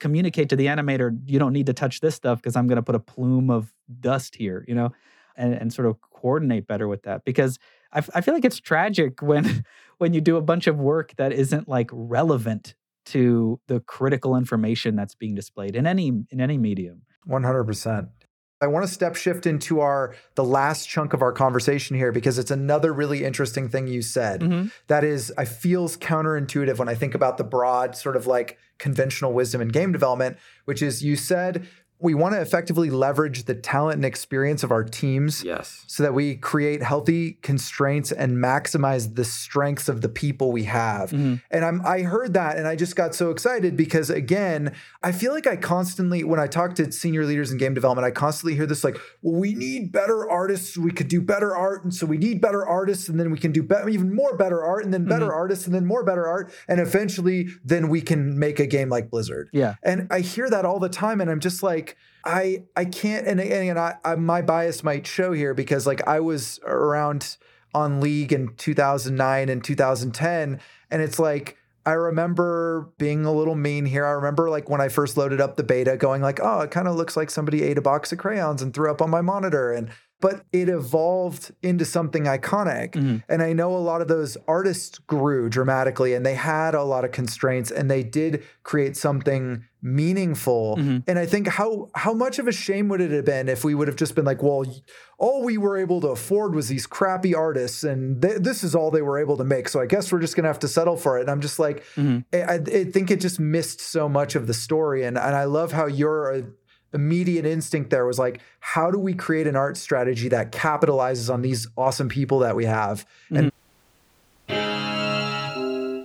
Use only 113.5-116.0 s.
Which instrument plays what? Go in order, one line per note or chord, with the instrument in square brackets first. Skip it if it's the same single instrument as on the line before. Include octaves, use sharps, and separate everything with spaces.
[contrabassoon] G#2 [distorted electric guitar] C#3 [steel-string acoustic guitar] D#4 G#4 [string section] G#5 E6 F6
[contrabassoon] C3